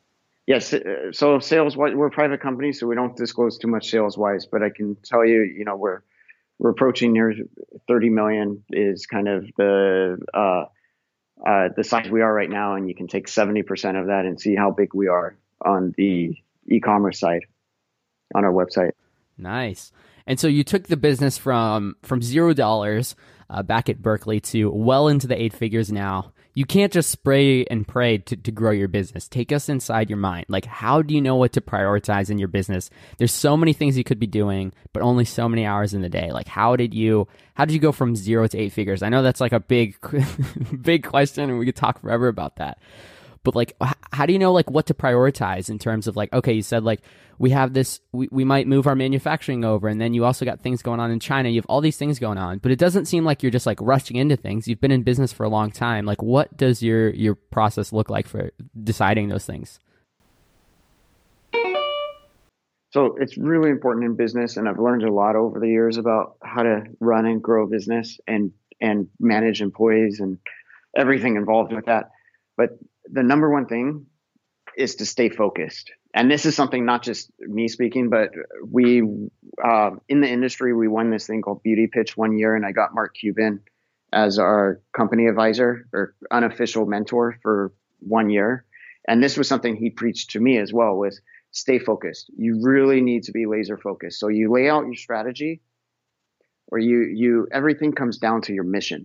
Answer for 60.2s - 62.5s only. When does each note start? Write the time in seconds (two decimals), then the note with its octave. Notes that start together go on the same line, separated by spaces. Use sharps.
61.54 A#4
61.64 F#4
61.74 D5